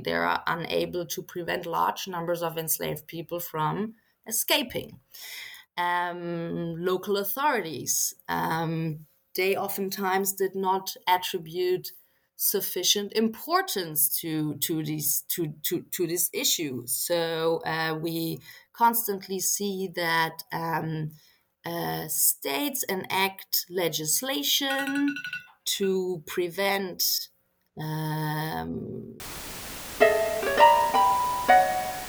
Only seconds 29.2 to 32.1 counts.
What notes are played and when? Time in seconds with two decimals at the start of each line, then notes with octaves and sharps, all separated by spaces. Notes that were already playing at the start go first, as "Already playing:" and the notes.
30.00 G#4 A4 D#5 E5
30.42 G4 C#5
30.57 D5 E5 A#5 B5
30.94 G5 B5
31.48 C#5 D#5 F#5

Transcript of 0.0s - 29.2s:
They are unable to prevent large numbers of enslaved people from escaping. Um, local authorities, um, they oftentimes did not attribute sufficient importance to to these to to to this issue. So uh, we constantly see that um, uh, states enact legislation to prevent um,